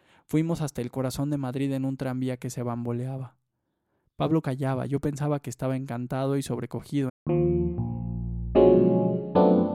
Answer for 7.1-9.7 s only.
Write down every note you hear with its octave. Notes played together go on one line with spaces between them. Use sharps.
D#2 F3
A#1
B2 D3 F3 F#3 G#3 C#4
F#2 F3 A3 B3 C4 D4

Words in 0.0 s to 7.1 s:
Fuimos hasta el corazón de Madrid en un tranvía que se bamboleaba. Pablo callaba, yo pensaba que estaba encantado y sobrecogido.